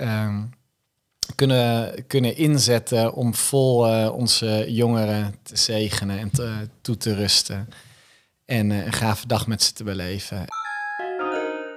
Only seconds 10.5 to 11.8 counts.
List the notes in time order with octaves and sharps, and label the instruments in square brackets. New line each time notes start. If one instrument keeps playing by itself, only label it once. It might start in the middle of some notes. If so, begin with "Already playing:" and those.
[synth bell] A5 E6 F6
[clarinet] G#5 [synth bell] A6
[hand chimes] F#4 D#5 F5
[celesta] D4 D#6 F6 [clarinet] D#4 [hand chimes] C5
[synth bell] A#4 D#5 F#6